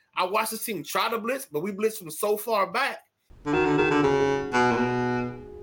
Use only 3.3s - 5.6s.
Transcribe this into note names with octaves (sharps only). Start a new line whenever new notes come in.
D3
D#3 F#4
D3
D#3 G#4
D3
C#3 G#4
G#4
B2
A#2
B2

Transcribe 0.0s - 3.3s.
I watched this team try to blitz, but we blitzed from so far back.